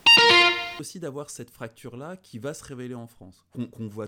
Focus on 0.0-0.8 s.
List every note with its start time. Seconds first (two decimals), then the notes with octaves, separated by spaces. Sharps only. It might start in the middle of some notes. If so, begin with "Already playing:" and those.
0.07 A#5
0.19 A#4
0.30 F4